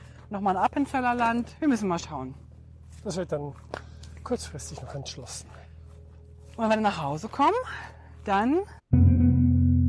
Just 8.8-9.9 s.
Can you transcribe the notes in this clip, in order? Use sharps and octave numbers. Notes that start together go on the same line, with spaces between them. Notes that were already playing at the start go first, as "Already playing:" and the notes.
F2 C3 B3
C4
B3